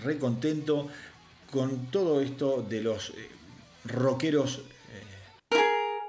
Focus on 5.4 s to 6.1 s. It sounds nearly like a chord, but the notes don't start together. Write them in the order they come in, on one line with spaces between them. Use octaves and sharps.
A#4 E4 G#4